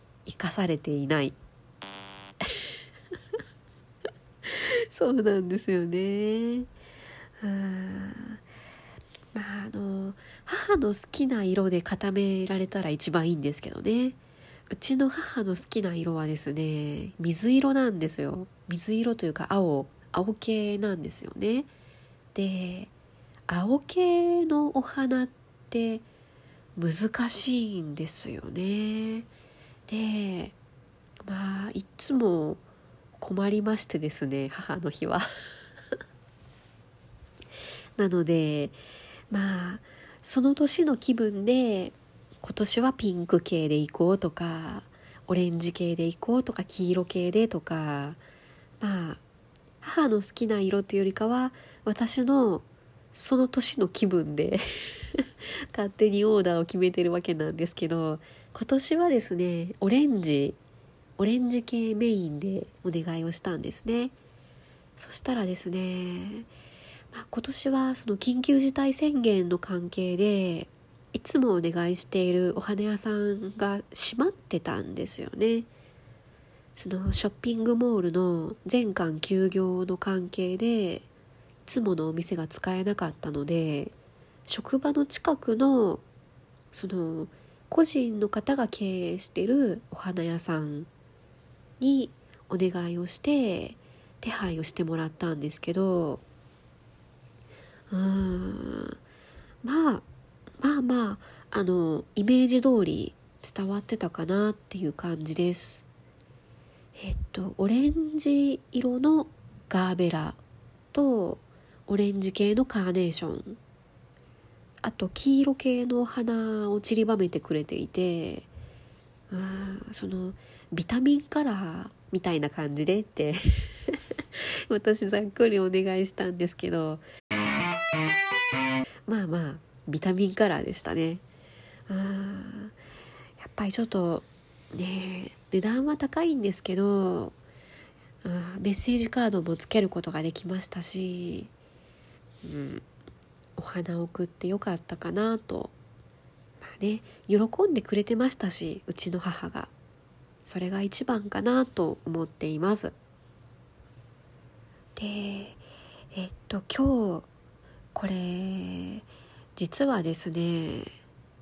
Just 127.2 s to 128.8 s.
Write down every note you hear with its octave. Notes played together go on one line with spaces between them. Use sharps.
G#2
C#2
F3
E5
D#3
G4
B4
C3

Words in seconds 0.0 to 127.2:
生かされていない。そうなんですよね。まああの母の好きな色で固められたら一番いいんですけどね。うちの母の好きな色はですね水色なんですよ。水色というか青。青系なんですよね。で青系のお花って難しいんですよね。でまあいつも困りましてですね母の日は。なのでまあその年の気分で今年はピンク系で行こうとかオレンジ系で行こうとか黄色系でとかまあ母の好きな色っていうよりかは私のその年の気分で勝手にオーダーを決めてるわけなんですけど今年はですねオレンジオレンジ系メインでお願いをしたんですね。そしたらですねまあ、今年はその緊急事態宣言の関係でいつもお願いしているお花屋さんが閉まってたんですよね。そのショッピングモールの全館休業の関係でいつものお店が使えなかったので職場の近くのその個人の方が経営してるお花屋さんにお願いをして手配をしてもらったんですけどうんまあまあまああのイメージ通り伝わってたかなっていう感じです。えっとオレンジ色のガーベラとオレンジ系のカーネーション。あと黄色系の花を散りばめてくれていてうんそのビタミンカラーみたいな感じでって私ざっくりお願いしたんですけど